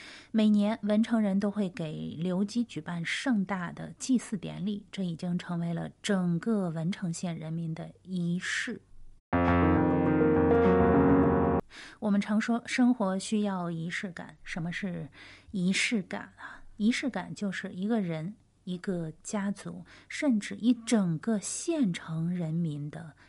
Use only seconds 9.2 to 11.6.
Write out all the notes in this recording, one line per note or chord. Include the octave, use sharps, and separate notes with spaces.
F2
F2
D#3
F2
D#3
D#3
A#3
F2
A#3
F#3
D#2
C#3
C#3
C#3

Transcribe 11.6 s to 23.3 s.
我们常说生活需要仪式感，什么是仪式感啊？仪式感就是一个人、一个家族，甚至一整个县城人民的